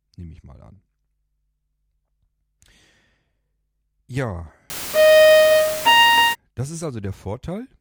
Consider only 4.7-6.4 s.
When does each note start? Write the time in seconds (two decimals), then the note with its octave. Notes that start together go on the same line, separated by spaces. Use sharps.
4.94 D#5
5.85 A#5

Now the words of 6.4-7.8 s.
das ist also der Vorteil.